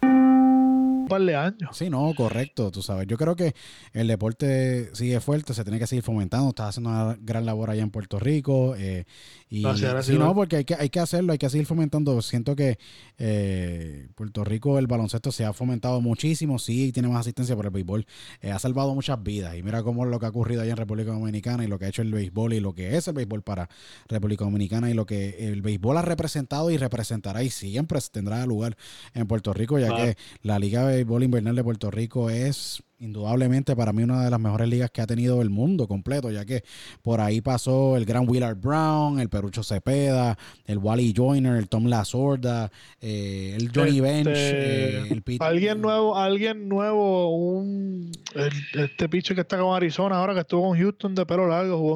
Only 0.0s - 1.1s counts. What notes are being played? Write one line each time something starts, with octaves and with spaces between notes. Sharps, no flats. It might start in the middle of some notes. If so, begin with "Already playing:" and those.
C4